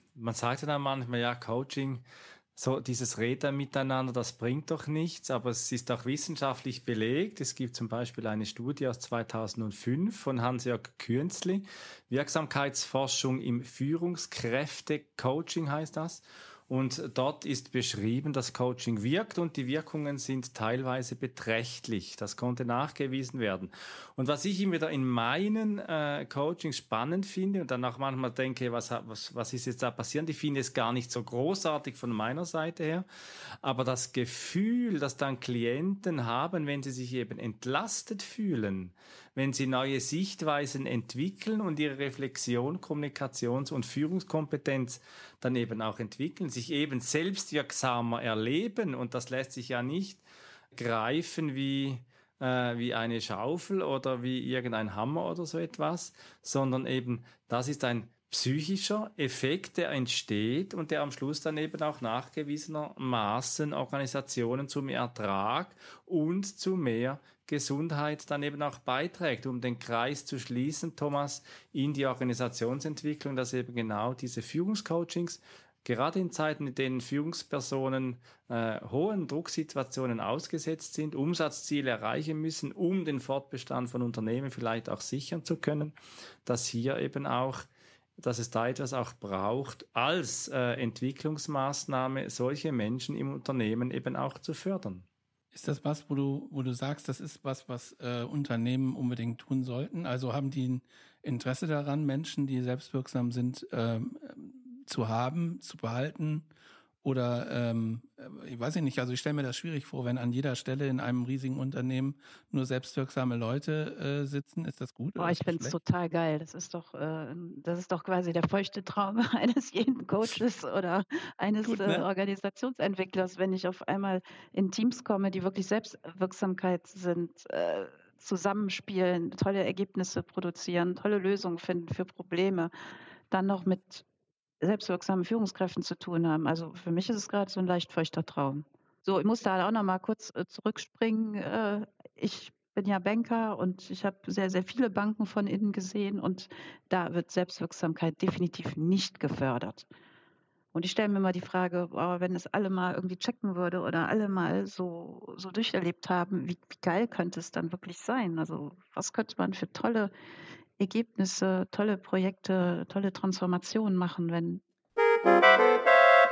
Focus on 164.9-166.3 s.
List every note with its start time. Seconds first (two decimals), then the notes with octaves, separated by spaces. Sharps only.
164.98 G#4 A#4
165.25 G3 C4 F4 G#4
165.42 C5 E5 F#5 B5 D6
165.58 B3 A4 C5
165.86 C5 C#5 E5 F5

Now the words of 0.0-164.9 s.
man sagt ja dann manchmal, ja, Coaching so dieses Reden miteinander, das bringt doch nichts, aber es ist auch wissenschaftlich belegt. Es gibt zum Beispiel eine Studie aus 2005 von Hans-Jörg Künzli, Wirksamkeitsforschung im Führungskräfte-Coaching heißt das. Und dort ist beschrieben, dass Coaching wirkt und die Wirkungen sind teilweise beträchtlich. Das konnte nachgewiesen werden. Und was ich immer wieder in meinen äh, Coachings spannend finde und dann auch manchmal denke, was, was, was ist jetzt da passiert? Ich finde es gar nicht so großartig von meiner Seite her. Aber das Gefühl, das dann Klienten haben, wenn sie sich eben entlastet fühlen, wenn sie neue Sichtweisen entwickeln und ihre Reflexion, Kommunikations- und Führungskompetenz dann eben auch entwickeln, sich eben selbstwirksamer erleben. Und das lässt sich ja nicht greifen wie äh, wie eine Schaufel oder wie irgendein Hammer oder so etwas, sondern eben das ist ein psychischer Effekt, der entsteht und der am Schluss dann eben auch nachgewiesenermaßen Organisationen zu mehr Ertrag und zu mehr Gesundheit dann eben auch beiträgt, um den Kreis zu schließen, Thomas, in die Organisationsentwicklung, dass eben genau diese Führungscoachings gerade in Zeiten, in denen Führungspersonen äh, hohen Drucksituationen ausgesetzt sind, Umsatzziele erreichen müssen, um den Fortbestand von Unternehmen vielleicht auch sichern zu können, dass hier eben auch dass es da etwas auch braucht, als äh, Entwicklungsmaßnahme solche Menschen im Unternehmen eben auch zu fördern. Ist das was, wo du, wo du sagst, das ist was, was äh, Unternehmen unbedingt tun sollten? Also haben die ein Interesse daran, Menschen, die selbstwirksam sind, ähm, zu haben, zu behalten oder ähm, ich weiß nicht, also ich stelle mir das schwierig vor, wenn an jeder Stelle in einem riesigen Unternehmen nur selbstwirksame Leute äh, sitzen, ist das gut? Boah, ich finde es total geil. Das ist doch, äh, das ist doch quasi der feuchte Traum eines jeden Coaches oder eines gut, ne? äh, Organisationsentwicklers, wenn ich auf einmal in Teams komme, die wirklich Selbstwirksamkeit sind. Äh, zusammenspielen, tolle Ergebnisse produzieren, tolle Lösungen finden für Probleme, dann noch mit selbstwirksamen Führungskräften zu tun haben. Also für mich ist es gerade so ein leicht feuchter Traum. So, ich muss da auch noch mal kurz äh, zurückspringen. Äh, ich bin ja Banker und ich habe sehr, sehr viele Banken von innen gesehen und da wird Selbstwirksamkeit definitiv nicht gefördert. Und ich stelle mir mal die Frage, oh, wenn es alle mal irgendwie checken würde oder alle mal so, so durcherlebt haben, wie, wie geil könnte es dann wirklich sein? Also was könnte man für tolle Ergebnisse, tolle Projekte, tolle Transformationen machen, wenn